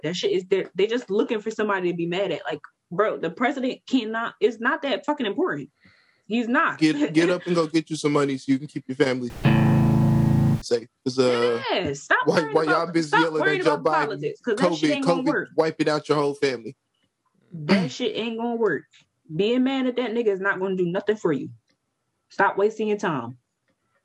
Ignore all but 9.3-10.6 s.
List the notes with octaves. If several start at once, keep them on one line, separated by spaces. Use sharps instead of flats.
E2 A2 C#3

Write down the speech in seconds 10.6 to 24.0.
safe. Uh, Yes, stop. why- worrying why y'all busy stop yelling at Joe Biden, Politics, because that shit COVID, gonna COVID work. wiping out your whole family. That shit ain't gonna work. Being mad at that nigga is not gonna do nothing for you. Stop wasting your time.